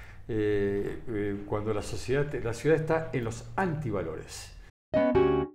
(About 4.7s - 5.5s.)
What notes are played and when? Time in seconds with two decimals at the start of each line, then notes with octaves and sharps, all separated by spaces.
4.94 B3 C#4 D#5
5.15 D2 C#4 F#4 G4 G#5